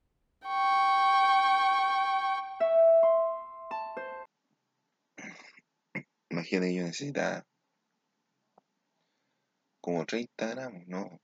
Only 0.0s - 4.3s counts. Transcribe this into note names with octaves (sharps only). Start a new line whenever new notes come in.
G5 C#6
E5
C6
A5
C5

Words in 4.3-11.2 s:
Imagínate que yo necesitaba como 30 gramos, ¿no?